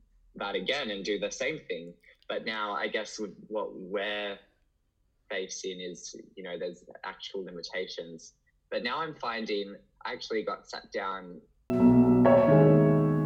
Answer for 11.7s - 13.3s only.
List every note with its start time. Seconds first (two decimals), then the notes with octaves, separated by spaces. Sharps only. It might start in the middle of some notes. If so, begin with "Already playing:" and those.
Already playing: B2 F#3 E5
11.80 B1
12.02 B2 F#3
12.25 D#2 C#5 E5
12.48 D#3 G#3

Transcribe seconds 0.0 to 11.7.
that again and do the same thing. But now I guess with what we're facing is, you know, there's actual limitations. But now I'm finding I actually got sat down